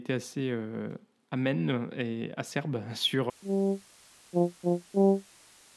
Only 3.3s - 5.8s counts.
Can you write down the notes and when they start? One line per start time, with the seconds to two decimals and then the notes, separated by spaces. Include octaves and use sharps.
3.45 G3
4.35 F3
4.65 F3
4.95 G3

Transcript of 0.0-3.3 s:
été assez euh, amène et acerbe sur,